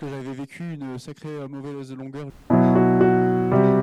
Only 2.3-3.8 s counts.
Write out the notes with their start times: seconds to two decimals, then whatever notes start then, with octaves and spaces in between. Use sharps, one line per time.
2.50 B2 F#3 E4
2.75 F#4
3.01 F#4
3.52 C3 G3